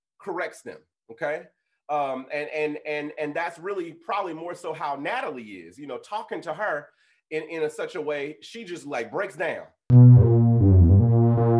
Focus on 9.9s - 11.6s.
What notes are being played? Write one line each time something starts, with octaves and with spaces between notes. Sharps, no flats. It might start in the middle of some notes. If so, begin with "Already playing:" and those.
Already playing: B2
G2
A#2
G2
F#2
E2
G2
A#2
A#2